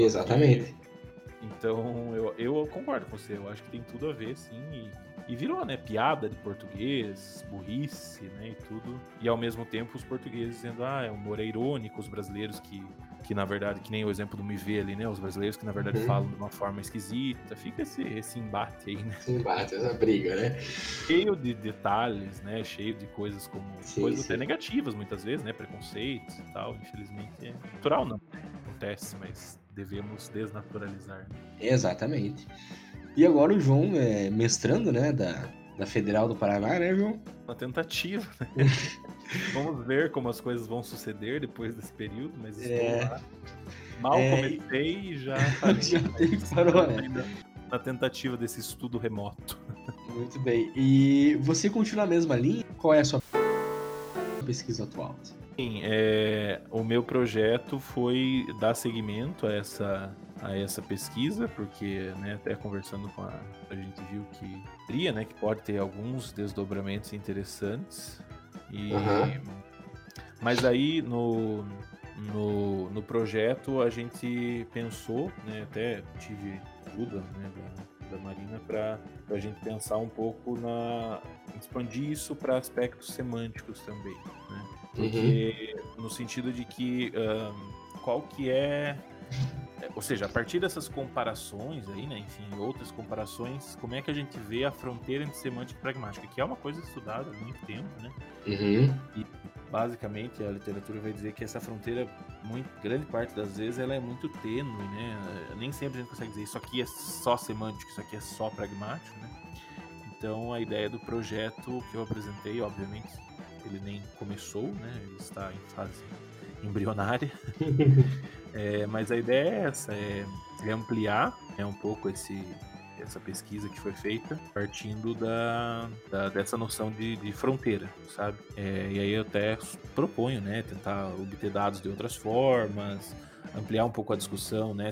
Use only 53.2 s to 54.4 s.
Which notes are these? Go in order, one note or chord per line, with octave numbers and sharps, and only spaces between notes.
D3 G#3 B3 F#4 A4
F3 A3 F4 F#4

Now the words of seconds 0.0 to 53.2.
Exatamente. Então, eu, eu concordo com você. Eu acho que tem tudo a ver, sim. E, e virou, né? Piada de português, burrice, né? E tudo. E ao mesmo tempo, os portugueses dizendo, ah, é um humor é irônico, os brasileiros que, que na verdade, que nem o exemplo do Me Vê ali, né? Os brasileiros que na verdade uhum. falam de uma forma esquisita. Fica esse, esse embate aí, né? Esse embate, essa briga, né? Cheio de detalhes, né? Cheio de coisas como. Sim, coisas sim. até negativas, muitas vezes, né? Preconceitos e tal. Infelizmente é natural, não. Acontece, mas devemos desnaturalizar. Exatamente. E agora o João é mestrando, né, da, da Federal do Paraná, né, João? Uma tentativa, né? Vamos ver como as coisas vão suceder depois desse período, mas estou é... lá. Mal é... comecei e já, já parou, né? Na tentativa desse estudo remoto. Muito bem. E você continua na mesma linha? Qual é a sua